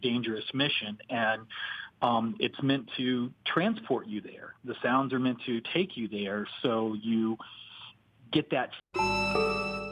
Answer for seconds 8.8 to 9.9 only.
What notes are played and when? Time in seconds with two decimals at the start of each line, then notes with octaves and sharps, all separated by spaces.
8.96 G#1 G3 F#4 A5 E6
9.35 G#4 A4 F#5